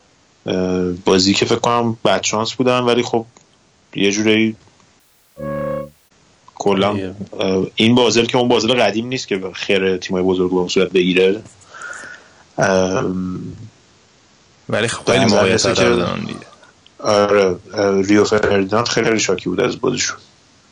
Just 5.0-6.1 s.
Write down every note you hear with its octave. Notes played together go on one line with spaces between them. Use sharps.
D2 C5 C#5